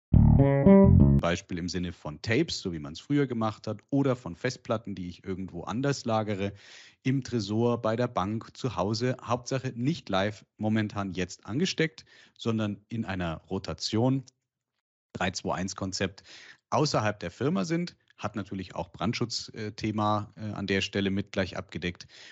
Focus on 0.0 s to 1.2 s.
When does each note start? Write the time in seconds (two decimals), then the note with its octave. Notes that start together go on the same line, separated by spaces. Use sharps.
0.14 D1
0.39 C#3
0.66 G3
0.84 F1
1.00 C#2